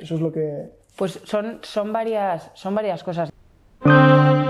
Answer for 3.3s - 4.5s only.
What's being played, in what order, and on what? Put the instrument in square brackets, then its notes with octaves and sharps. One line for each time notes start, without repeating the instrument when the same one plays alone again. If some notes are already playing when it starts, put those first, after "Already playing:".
[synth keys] D3 [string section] C4 [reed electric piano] D4 D#6 G6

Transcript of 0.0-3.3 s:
Eso es lo que... Pues son, son, varias, son varias cosas.